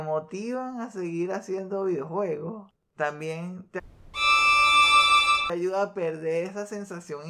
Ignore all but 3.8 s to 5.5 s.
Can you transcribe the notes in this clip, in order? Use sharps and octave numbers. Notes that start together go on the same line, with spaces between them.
D6 E6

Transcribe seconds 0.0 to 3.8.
motivan a seguir haciendo videojuegos, también te